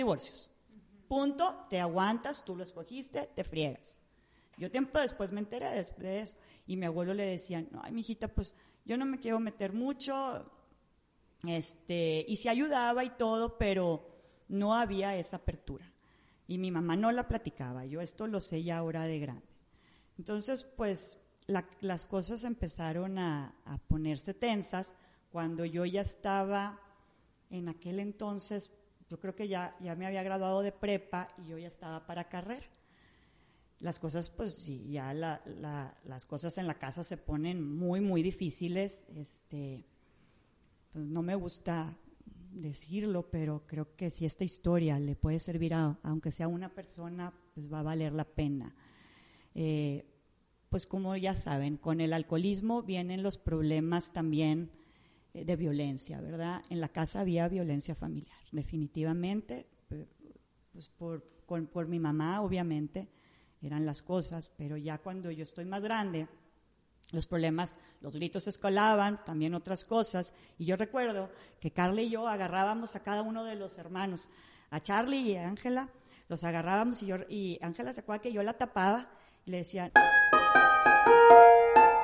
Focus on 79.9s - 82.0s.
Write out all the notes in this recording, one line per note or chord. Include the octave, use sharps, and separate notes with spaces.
G#5
D#5
G5
G#5
A#4
F5
A5